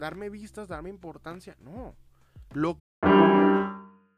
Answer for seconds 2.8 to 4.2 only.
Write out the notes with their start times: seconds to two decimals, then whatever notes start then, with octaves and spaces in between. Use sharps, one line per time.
3.03 F#2 E3 G3 D4
3.19 E3 E4
3.34 D4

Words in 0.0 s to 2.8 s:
darme vistas, darme importancia. No. Lo